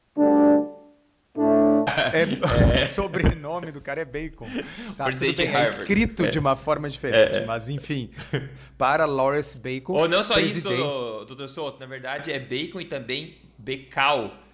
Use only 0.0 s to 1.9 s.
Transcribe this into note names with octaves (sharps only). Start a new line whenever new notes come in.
D2 D3 G3 D4
A2 A3 D4